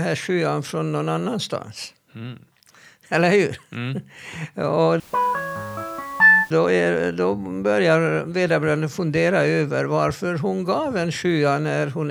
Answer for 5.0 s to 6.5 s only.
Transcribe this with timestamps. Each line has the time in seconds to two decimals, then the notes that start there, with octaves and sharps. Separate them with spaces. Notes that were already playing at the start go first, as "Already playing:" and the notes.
5.13 G#3 B4
5.34 E3 C#5
5.56 G#2
5.77 E4
5.98 C#4
6.20 F#3 A5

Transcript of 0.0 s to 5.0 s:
här skyan från någon annanstans. Mm. Eller hur? Mm. och